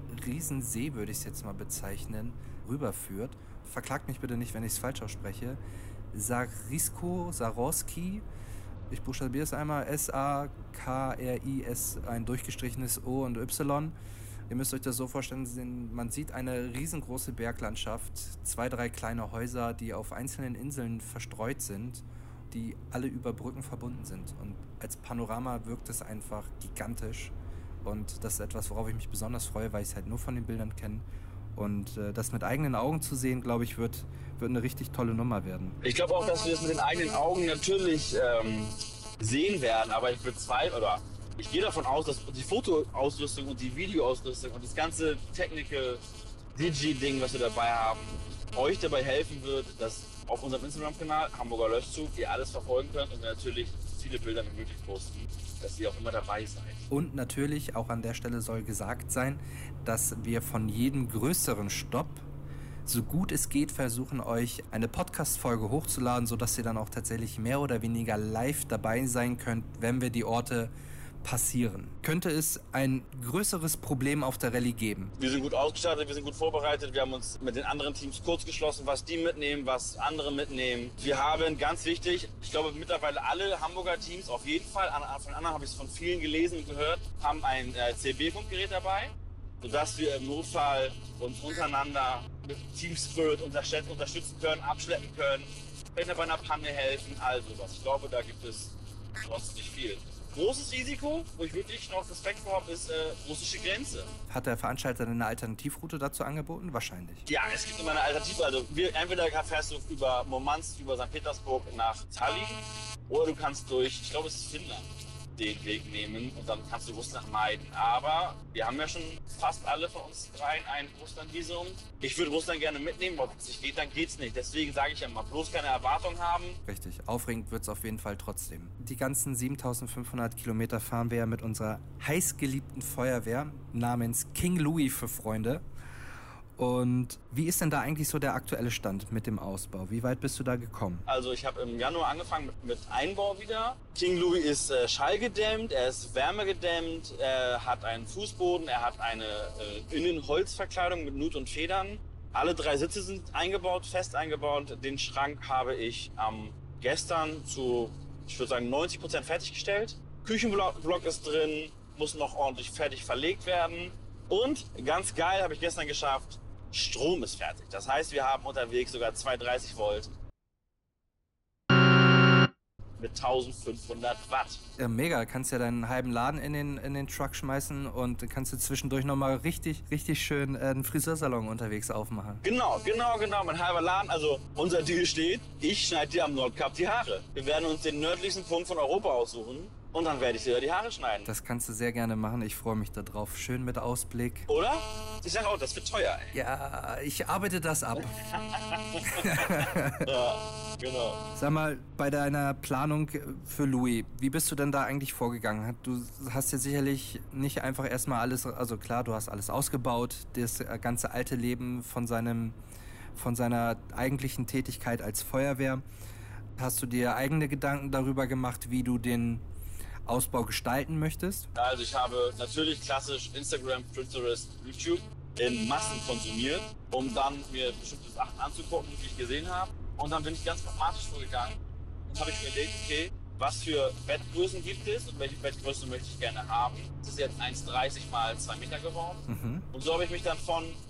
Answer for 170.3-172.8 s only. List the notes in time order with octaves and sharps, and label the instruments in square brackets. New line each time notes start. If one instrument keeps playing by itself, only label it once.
[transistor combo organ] C3 F#3 F6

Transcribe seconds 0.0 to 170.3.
Riesensee, würde ich es jetzt mal bezeichnen, rüberführt. Verklagt mich bitte nicht, wenn ich es falsch ausspreche. Sarisko, Sarowski ich buchstabiere es einmal, S-A-K-R-I-S, ein durchgestrichenes O und Y. Ihr müsst euch das so vorstellen, man sieht eine riesengroße Berglandschaft, zwei, drei kleine Häuser, die auf einzelnen Inseln verstreut sind, die alle über Brücken verbunden sind. Und als Panorama wirkt es einfach gigantisch. Und das ist etwas, worauf ich mich besonders freue, weil ich es halt nur von den Bildern kenne. Und äh, das mit eigenen Augen zu sehen, glaube ich, wird, wird eine richtig tolle Nummer werden. Ich glaube auch, dass wir das mit den eigenen Augen natürlich ähm, sehen werden, aber ich bezweifle, oder ich gehe davon aus, dass die Fotoausrüstung und die Videoausrüstung und das ganze Technical Digi-Ding, was wir dabei haben, euch dabei helfen wird, dass auf unserem Instagram-Kanal Hamburger Löschzug ihr alles verfolgen könnt und natürlich viele Bilder wie möglich posten, dass ihr auch immer dabei seid. Und natürlich, auch an der Stelle soll gesagt sein, dass wir von jedem größeren Stopp so gut es geht versuchen, euch eine Podcast-Folge hochzuladen, sodass ihr dann auch tatsächlich mehr oder weniger live dabei sein könnt, wenn wir die Orte passieren? Könnte es ein größeres Problem auf der Rallye geben? Wir sind gut ausgestattet, wir sind gut vorbereitet. Wir haben uns mit den anderen Teams kurz geschlossen, was die mitnehmen, was andere mitnehmen. Wir haben ganz wichtig, ich glaube mittlerweile alle Hamburger Teams, auf jeden Fall, von anderen habe ich es von vielen gelesen und gehört, haben ein äh, CB-Funkgerät dabei, sodass wir im Notfall uns untereinander mit Teamspirit unterstützen können, abschleppen können, wenn wir bei einer Panne helfen, also was. Ich glaube, da gibt es sonst nicht viel großes Risiko, wo ich wirklich noch Respekt vor habe, ist äh, russische Grenze. Hat der Veranstalter eine Alternativroute dazu angeboten? Wahrscheinlich. Ja, es gibt immer eine Alternative. Also wir, entweder fährst du über Murmansk, über St. Petersburg nach Tallinn oder du kannst durch, ich glaube es ist Finnland den Weg nehmen und dann kannst du Russland meiden. Aber wir haben ja schon fast alle von uns dreien ein Russland-Visum. Ich würde Russland gerne mitnehmen, aber wenn es nicht geht, dann geht's nicht. Deswegen sage ich ja mal, bloß keine Erwartung haben. Richtig, aufregend wird es auf jeden Fall trotzdem. Die ganzen 7500 Kilometer fahren wir ja mit unserer heißgeliebten Feuerwehr namens King Louis für Freunde. Und wie ist denn da eigentlich so der aktuelle Stand mit dem Ausbau? Wie weit bist du da gekommen? Also ich habe im Januar angefangen mit, mit, Einbau wieder. King Louis ist äh, schallgedämmt, er ist wärmegedämmt, er hat einen Fußboden, er hat eine äh, Innenholzverkleidung mit Nut und Federn. Alle drei Sitze sind eingebaut, fest eingebaut. Den Schrank habe ich ähm, gestern zu, ich würde sagen, 90 Prozent fertiggestellt. Küchenblock ist drin, muss noch ordentlich fertig verlegt werden. Und ganz geil habe ich gestern geschafft, Strom ist fertig. Das heißt, wir haben unterwegs sogar 230 Volt